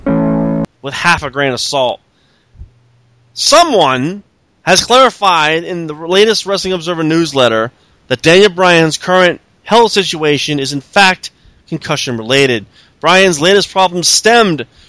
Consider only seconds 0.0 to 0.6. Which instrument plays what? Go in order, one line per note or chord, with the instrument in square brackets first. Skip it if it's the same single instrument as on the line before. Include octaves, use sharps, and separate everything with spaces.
[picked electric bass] E3 A3 C#4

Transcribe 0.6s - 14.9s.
with half a grain of salt. Someone has clarified in the latest Wrestling Observer newsletter that Daniel Bryan's current health situation is in fact concussion related. Bryan's latest problem stemmed